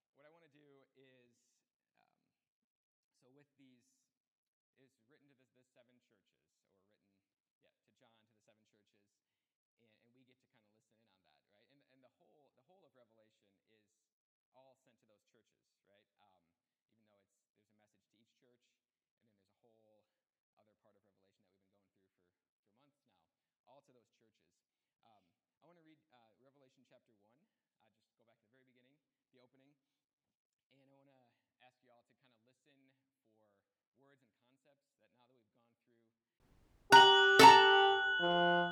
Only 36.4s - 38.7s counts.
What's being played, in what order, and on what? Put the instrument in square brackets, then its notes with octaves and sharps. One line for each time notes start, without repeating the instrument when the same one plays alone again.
[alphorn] G4 [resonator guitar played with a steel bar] A#5 [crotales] F#6 F#7
[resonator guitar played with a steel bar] A4 A5 A#5
[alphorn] F3